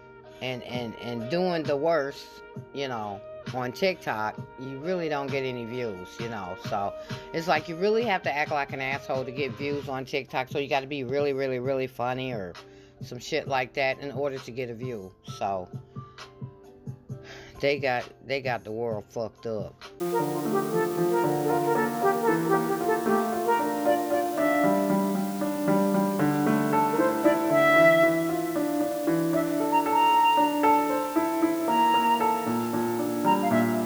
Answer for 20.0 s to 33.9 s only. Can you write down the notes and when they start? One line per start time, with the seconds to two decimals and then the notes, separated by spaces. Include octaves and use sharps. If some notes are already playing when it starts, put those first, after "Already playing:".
Already playing: F3
20.12 A#4
20.19 D3
20.33 F4
20.45 A3
20.52 G4
20.71 F3 A4
20.97 F3
21.10 A#4
21.24 D3
21.44 A4
21.49 F4 A#4
21.65 A#4
21.75 A#3 A4
22.02 A#3 G4
22.22 A#4
22.27 E3 A4
22.48 G4
22.54 A#3
22.67 G4
22.81 F4
22.86 A4
23.06 A3 G4
23.33 F4
23.46 A#4
23.59 D4
23.85 F4 D5
24.10 F4 D5
24.36 D4 E5
24.64 G3
24.90 G3
25.15 G3
25.41 D4
25.68 G3
25.94 G3
26.19 D3
26.46 A3
26.73 A4
26.92 A#4
26.98 E4 C5
27.24 E4 D5
27.50 D3 E5
27.76 E3
28.03 E3
28.29 F4
28.56 D4
28.80 D4
29.07 E3
29.33 D4 E5
29.60 A4
29.72 A#5
29.86 A4
29.92 A#5
30.11 A4
30.37 D4
30.63 A4
30.90 C5
31.16 E4
31.42 E4
31.68 A#3 A#5
31.94 A#3
32.20 A4
32.46 A#2
32.73 A#2
32.99 D4
33.24 G3 A#5
33.42 F5
33.51 A#2 E5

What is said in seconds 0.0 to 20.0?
and and and doing the worst, you know, on TikTok, you really don't get any views, you know. So it's like you really have to act like an asshole to get views on TikTok. So you got to be really, really, really funny or some shit like that in order to get a view. So they got they got the world fucked up.